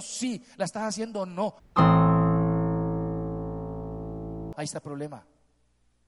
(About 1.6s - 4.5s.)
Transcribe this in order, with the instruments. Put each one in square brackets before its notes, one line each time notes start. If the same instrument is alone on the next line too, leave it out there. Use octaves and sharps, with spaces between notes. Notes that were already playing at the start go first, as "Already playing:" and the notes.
[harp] A1 C4 C6 D#6 E6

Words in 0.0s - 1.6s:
Sí. ¿La estás haciendo? No.